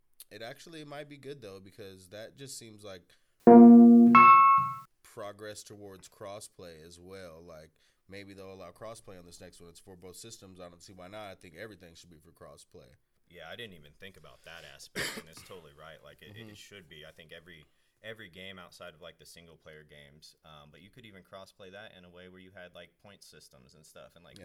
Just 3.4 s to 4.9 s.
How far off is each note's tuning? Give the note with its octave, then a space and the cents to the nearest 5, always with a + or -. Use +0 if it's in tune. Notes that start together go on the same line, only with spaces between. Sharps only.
A#3 +20 F4 +0
C#6 -20 E6 +0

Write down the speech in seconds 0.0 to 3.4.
it actually might be good though because that just seems like